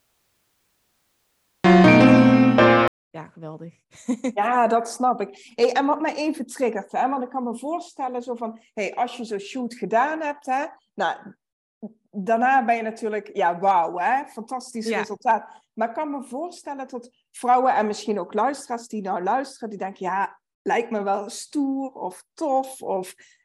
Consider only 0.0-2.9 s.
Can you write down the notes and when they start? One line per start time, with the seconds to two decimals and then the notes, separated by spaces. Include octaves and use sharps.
1.64 F#3 F4
1.84 B2 A3 D#4 D7
2.00 C4
2.58 A#2 C5 D5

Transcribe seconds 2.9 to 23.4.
ja, geweldig. ja, dat snap ik. Hey, en wat mij even triggert, hè, want ik kan me voorstellen zo van, hey, als je zo'n shoot gedaan hebt, hè, nou, daarna ben je natuurlijk, ja, wauw, hè, fantastisch resultaat. Maar ik kan me voorstellen dat vrouwen en misschien ook luisteraars die nou luisteren, die denken, ja, lijkt me wel stoer of tof of,